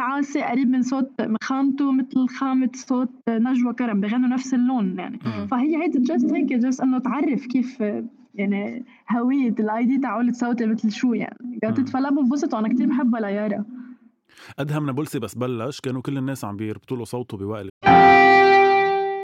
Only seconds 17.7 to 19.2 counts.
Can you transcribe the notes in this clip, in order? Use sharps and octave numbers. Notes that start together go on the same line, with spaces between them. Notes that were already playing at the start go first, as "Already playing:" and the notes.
F2 G4 G5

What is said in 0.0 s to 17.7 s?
عاصي قريب من صوت خامته مثل خامة صوت نجوى كرم بغنوا نفس اللون يعني. فهي هيدا just هيك just إنه تعرف كيف آه، يعني هوية ال ID تاعولة صوتي مثل شو يعني. قالت فلا بنبسط وأنا كثير بحبها ليارا. أدهم نابلسي بس بلش كانوا كل الناس عم بيربطوا له صوته بوائل